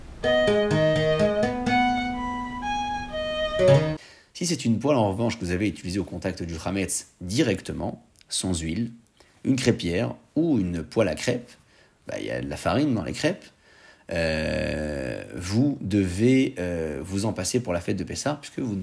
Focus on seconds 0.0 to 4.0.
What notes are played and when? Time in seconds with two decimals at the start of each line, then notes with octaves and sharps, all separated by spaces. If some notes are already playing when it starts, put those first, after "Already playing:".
0.24 B3 D#5
0.47 G#3
0.71 D#3 D#5
0.96 D#3
1.19 G#3
1.43 B3
1.66 B3 F#5
2.15 B5
2.63 G#5
3.10 D#5
3.59 F#3
3.68 C#3
3.74 D#3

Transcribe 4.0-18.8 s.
Si c'est une poêle en revanche que vous avez utilisée au contact du hametz directement, sans huile, une crêpière ou une poêle à crêpes, bah, il y a de la farine dans les crêpes, euh, vous devez euh, vous en passer pour la fête de Pessah, puisque vous ne